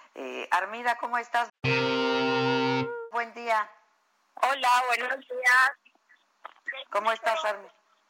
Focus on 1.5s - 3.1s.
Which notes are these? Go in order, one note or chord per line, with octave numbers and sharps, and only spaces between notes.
C3 A#4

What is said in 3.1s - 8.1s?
Buen día. Hola, buenos días. ¿Cómo estás, Armida?